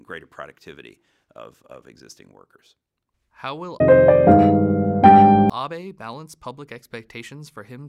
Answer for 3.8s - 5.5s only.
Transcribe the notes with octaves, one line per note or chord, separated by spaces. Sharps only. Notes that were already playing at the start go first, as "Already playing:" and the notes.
Already playing: F2 C3 D#3 D#5
C5
D5
G2 D#3 G#3 D#4 F5
G#1 G#2 G3 D4 G5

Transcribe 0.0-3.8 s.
greater productivity of of existing workers. How will